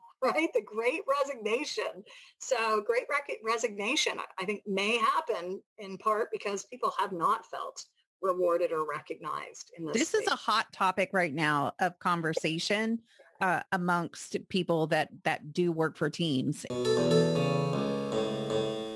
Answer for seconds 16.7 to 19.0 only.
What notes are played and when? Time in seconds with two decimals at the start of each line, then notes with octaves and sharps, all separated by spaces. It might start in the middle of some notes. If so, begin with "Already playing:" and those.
Already playing: B2
16.85 A4
16.97 E2
17.11 A4
17.36 C#3
17.73 C#2
18.12 A2
18.50 A2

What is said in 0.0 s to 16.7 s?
right the great resignation so great rec- resignation i think may happen in part because people have not felt rewarded or recognized in this. This space. is a hot topic right now of conversation uh, amongst people that that do work for teams.